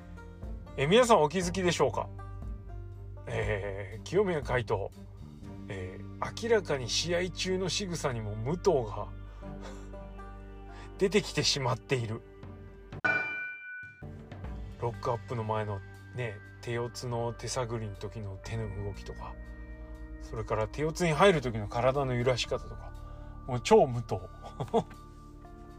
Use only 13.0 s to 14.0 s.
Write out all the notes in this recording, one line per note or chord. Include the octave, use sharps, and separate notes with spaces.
F#6 D7